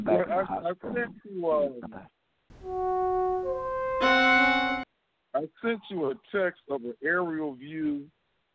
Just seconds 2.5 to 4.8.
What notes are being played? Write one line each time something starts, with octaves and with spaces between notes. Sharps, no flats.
F#4
C5
C4 F#5
C#4